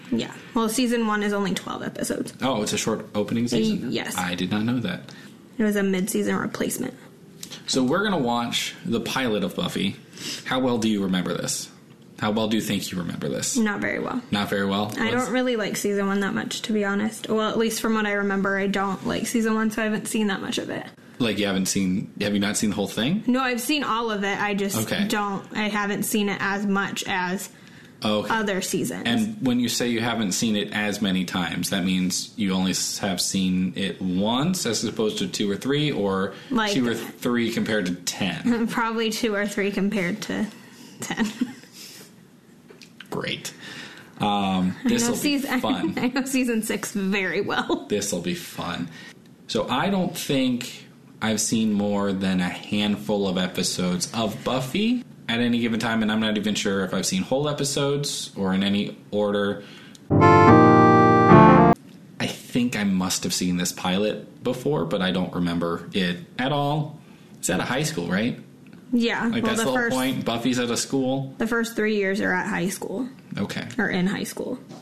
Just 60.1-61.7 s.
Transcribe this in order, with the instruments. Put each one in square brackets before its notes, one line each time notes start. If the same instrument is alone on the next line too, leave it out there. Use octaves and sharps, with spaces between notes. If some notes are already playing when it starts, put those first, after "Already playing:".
Already playing: [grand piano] A1 G2 D3 G3 C4
[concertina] F4 A4
[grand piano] A#2 F3 A#3 D#4 [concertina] G4
[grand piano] D2 D3 F3 [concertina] A3
[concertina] C4
A#3